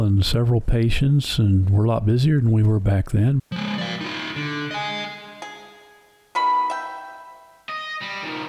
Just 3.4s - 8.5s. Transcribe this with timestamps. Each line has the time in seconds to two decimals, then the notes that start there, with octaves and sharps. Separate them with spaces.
3.52 F3 G#3
3.78 D5 F5
4.01 D#4 F4
4.36 D3
4.71 D#5 G#5
5.42 G#4
6.35 B2 D#3 B5
6.70 E5 G5
7.69 D#5
8.01 G3
8.23 D#3 F3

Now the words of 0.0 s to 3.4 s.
and several patients, and we're a lot busier than we were back then.